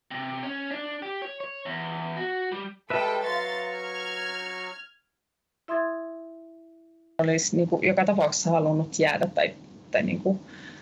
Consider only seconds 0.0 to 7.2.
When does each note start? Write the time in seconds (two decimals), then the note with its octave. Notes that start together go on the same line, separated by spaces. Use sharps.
0.11 C3
0.43 C#4
0.71 D4
1.02 G4
1.22 C#5
1.40 C#5
1.66 E2
2.17 F#4
2.52 G3
2.90 G3 G#3 A4 B4 E5 G5
3.23 F#3 F5 A#5 C6 C#6 A6
3.73 F6 G#6
5.68 E4 E5 C6 D#6 G#6 A6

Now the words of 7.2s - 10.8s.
olisi niin kuin, joka tapauksessa halunnut jäädä tai, tai niin kuin,